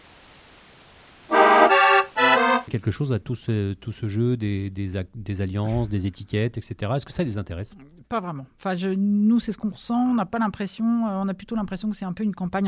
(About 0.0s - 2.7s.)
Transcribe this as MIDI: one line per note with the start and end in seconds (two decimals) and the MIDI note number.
1.32 1.66 56
1.32 1.66 58
1.32 1.66 63
1.32 1.66 64
1.32 1.66 67
1.69 2.00 67
1.69 2.00 73
1.69 2.00 81
1.69 2.00 89
2.17 2.34 48
2.17 2.34 71
2.17 2.34 76
2.17 2.34 81
2.17 2.34 83
2.34 2.56 58
2.34 2.56 59
2.34 2.56 72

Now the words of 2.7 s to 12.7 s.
quelque chose à tout ce, tout ce jeu des, des, ac- des alliances, des étiquettes, etc. Est-ce que ça les intéresse? Pas vraiment. Enfin, je, nous, c'est ce qu'on ressent. On n'a pas l'impression, euh, on a plutôt l'impression que c'est un peu une campagne